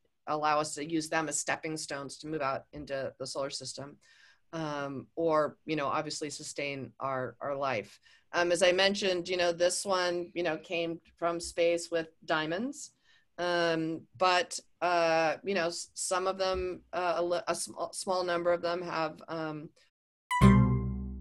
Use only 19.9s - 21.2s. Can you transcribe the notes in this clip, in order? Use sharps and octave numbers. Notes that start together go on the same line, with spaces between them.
B5
C2 B2 G3 C6